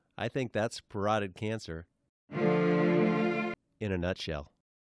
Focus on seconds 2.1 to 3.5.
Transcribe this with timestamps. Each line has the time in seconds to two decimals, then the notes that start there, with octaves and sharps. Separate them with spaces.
2.34 D3 F3 A3 F4
3.03 F4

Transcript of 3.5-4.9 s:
in a nutshell.